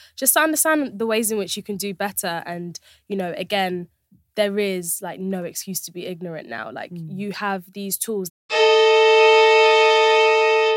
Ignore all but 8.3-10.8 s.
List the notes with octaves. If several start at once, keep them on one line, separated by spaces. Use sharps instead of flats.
A4 D#5